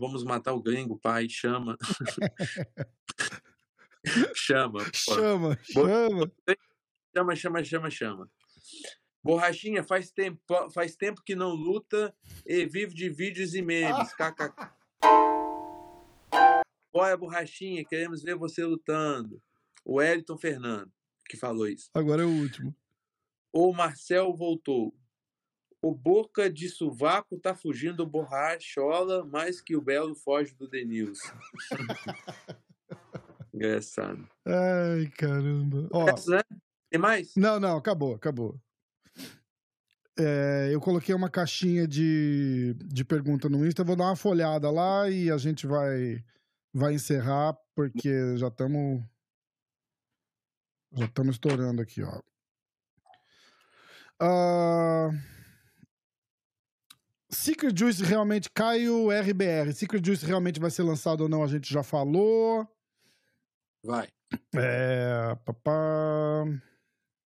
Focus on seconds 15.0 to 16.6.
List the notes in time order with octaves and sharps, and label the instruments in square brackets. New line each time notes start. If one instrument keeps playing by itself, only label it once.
[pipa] D#4 F4 A4 B5
E3 F4 G5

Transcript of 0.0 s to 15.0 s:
Vamos matar o gringo, pai, chama. chama. Chama, chama. Chama, chama, chama, chama. Borrachinha, faz tempo, faz tempo que não luta e vive de vídeos e memes. KKK.